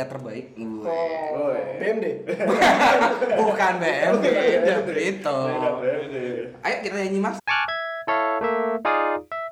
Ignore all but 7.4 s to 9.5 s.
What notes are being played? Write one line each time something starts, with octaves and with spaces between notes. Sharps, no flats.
G#5 A5 C#6 D6 F6 F#6
E5 G#6
E4 A4 C#5 E5 F5
A3 A#3 E5
D#4 F4 G#4 D5 F5 D#6
E5